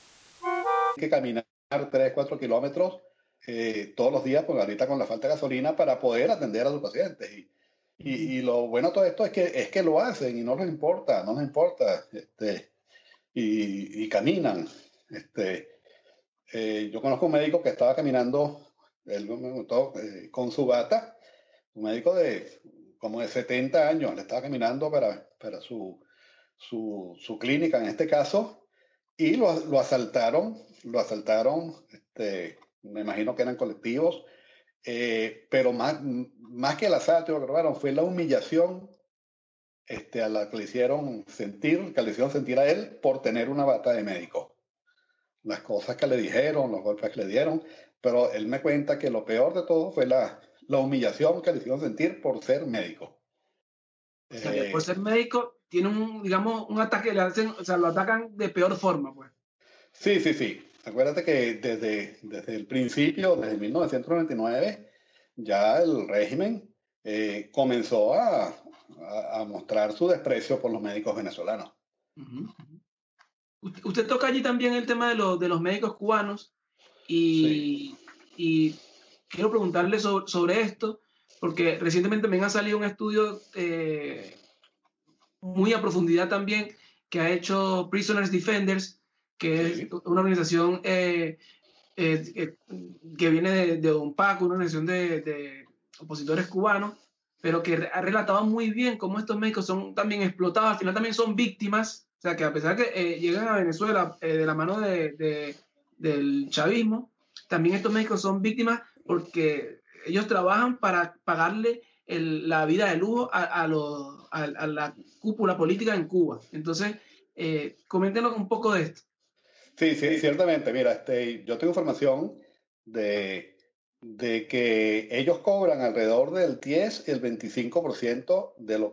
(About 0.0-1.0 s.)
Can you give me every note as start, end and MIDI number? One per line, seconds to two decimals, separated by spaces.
0.43 0.60 65
0.43 0.60 66
0.43 0.60 78
0.43 0.60 84
0.64 0.90 70
0.64 0.91 71
0.64 0.89 79
0.64 0.91 86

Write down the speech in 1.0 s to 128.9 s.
que caminar 3, 4 kilómetros todos los días, pues ahorita con la falta de gasolina, para poder atender a sus pacientes. Y, y, lo bueno de todo esto es que, es que lo hacen y no les importa, no les importa. Este, y, caminan. Este, eh, yo conozco un médico que estaba caminando él me eh, con su bata, un médico de como de 70 años, le estaba caminando para, para su, su, su clínica en este caso, y lo, lo asaltaron, lo asaltaron, este, me imagino que eran colectivos, eh, pero más, más que el asalto, que fue la humillación este, a la que le hicieron sentir, que le hicieron sentir a él por tener una bata de médico. Las cosas que le dijeron, los golpes que le dieron, pero él me cuenta que lo peor de todo fue la, la humillación que le hicieron sentir por ser médico. Eh, por ser médico tiene un, digamos, un ataque, le hacen, o sea, lo atacan de peor forma, pues. Sí, sí, sí. Acuérdate que desde, desde el principio, desde 1999, ya el régimen eh, comenzó a, a, mostrar su desprecio por los médicos venezolanos. usted, toca allí también el tema de, de los médicos cubanos y, y quiero preguntarle sobre, esto, porque recientemente me ha salido un estudio eh, muy a profundidad también que ha hecho Prisoners Defenders, que es una organización eh, eh, que viene de, de Don Paco, una organización de, de opositores cubanos, pero que ha relatado muy bien cómo estos médicos son también explotados, al final también son víctimas, o sea, que a pesar de que eh, llegan a Venezuela eh, de la mano de, del chavismo, también estos médicos son víctimas porque ellos trabajan para pagarle la vida de lujo a, a, la cúpula política en Cuba. Entonces, eh, coméntenos un poco de esto. Sí, sí, ciertamente. Mira, este, yo tengo información de de que ellos cobran alrededor del 10 y el 25% de lo